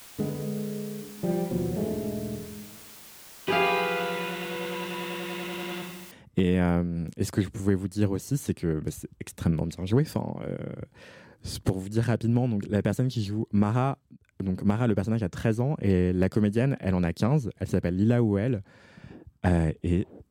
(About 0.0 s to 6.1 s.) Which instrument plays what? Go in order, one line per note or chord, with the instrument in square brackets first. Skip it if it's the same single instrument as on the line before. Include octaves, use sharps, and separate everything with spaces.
[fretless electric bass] D3 G#3 B3
F3 G3
D#2 B2 F3 F#3
E1 G#2 G#3 A3
[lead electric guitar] F3 F#3 [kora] G4 G#4 F5 [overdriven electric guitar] B4